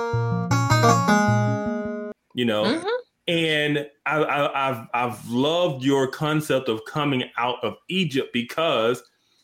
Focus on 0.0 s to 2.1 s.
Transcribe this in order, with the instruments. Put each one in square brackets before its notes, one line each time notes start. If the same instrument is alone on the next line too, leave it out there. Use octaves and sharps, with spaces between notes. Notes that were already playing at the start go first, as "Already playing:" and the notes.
Already playing: [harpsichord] A#3
[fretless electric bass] A#2
F3
[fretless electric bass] A#2 [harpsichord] C#4
[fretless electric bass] A#2 [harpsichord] D#4
[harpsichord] A#3
[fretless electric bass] F3 [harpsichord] C#4
[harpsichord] G#3 [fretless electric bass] A#3
[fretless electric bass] A#2
C#4
A#3
A#3